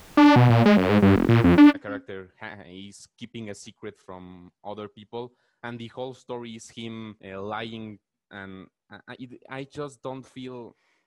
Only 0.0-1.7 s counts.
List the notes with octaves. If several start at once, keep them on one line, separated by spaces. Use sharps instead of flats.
D4
B2
A#2
G#3
F#2
G#2
G2
F1
A#2
F2
D4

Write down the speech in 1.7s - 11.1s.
mm-hmm. character is keeping a secret from other people and the whole story is him uh, lying and I, I just don't feel